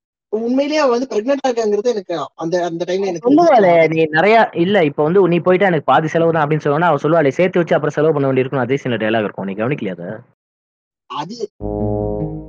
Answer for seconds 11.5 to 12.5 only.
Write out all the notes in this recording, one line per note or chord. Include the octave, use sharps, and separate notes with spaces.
A1 G#2
A2
A1
D#3